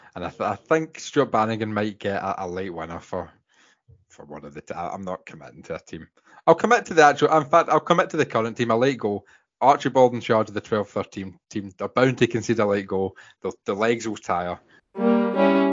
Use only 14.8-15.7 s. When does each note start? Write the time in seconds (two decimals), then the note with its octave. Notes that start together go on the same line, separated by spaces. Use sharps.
14.99 G3 A#3
15.36 G3 C#4 E4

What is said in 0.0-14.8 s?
and I, th- I, think Stuart Bannigan might get a, a late winner for for one of the. T- I'm not committing to a team. I'll commit to the actual. In fact, I'll commit to the current team. I'll let go. Archibald in charge of the 12-13 team. They're bound to concede a late goal. The, the legs will tire.